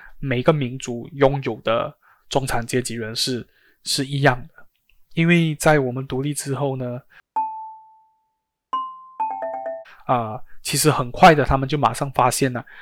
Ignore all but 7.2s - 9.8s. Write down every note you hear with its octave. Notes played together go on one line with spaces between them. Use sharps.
A5
C6
A5
G5
E5
G5
E5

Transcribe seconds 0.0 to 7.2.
每个民族拥有的中产阶级人士是一样的，因为在我们独立之后呢，